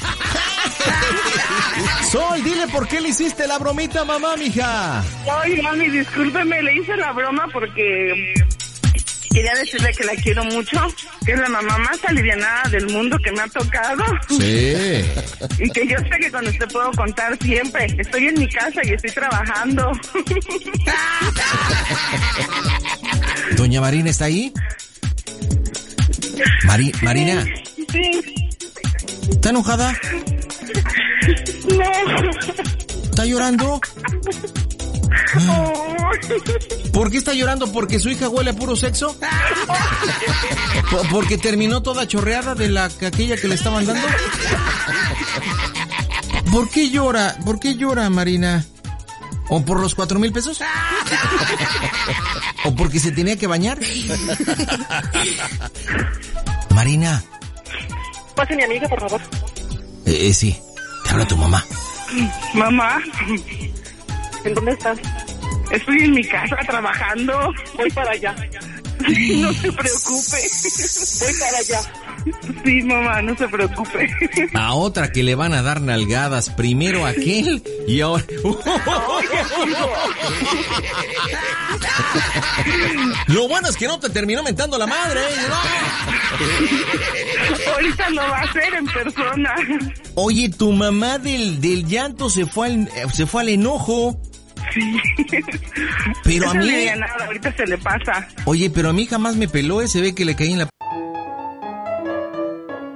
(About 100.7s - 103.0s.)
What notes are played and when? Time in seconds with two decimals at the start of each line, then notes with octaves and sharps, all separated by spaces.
100.81 A5
100.90 E3 G#5
101.14 G#5
101.27 C#4
101.38 A5
101.62 G#3 G#5
101.86 E5
101.98 E4
102.05 C#5
102.10 D5
102.33 E3 D5
102.69 C#4 C#5